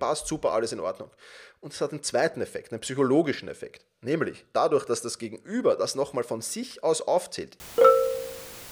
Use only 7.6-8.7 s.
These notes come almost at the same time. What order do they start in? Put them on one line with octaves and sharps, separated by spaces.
A#4 C5 E6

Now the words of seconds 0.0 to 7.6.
Passt, super, alles in Ordnung. Und es hat einen zweiten Effekt, einen psychologischen Effekt. Nämlich dadurch, dass das Gegenüber das nochmal von sich aus aufzählt.